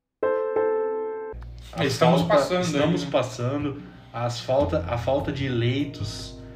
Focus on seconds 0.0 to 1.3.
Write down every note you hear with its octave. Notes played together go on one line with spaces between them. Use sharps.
A4 C5
A4 C5